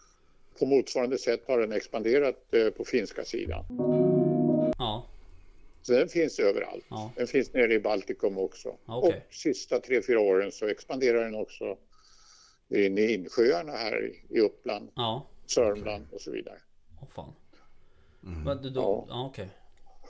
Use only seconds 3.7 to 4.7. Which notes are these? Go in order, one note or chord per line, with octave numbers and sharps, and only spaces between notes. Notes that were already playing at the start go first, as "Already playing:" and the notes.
Already playing: B3
D#3 D#4 F#4
F#3 F4
D#3 F4
A#3 F4
A#3 D#4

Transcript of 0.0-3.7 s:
På motsvarande sätt har den expanderat eh, på finska sidan.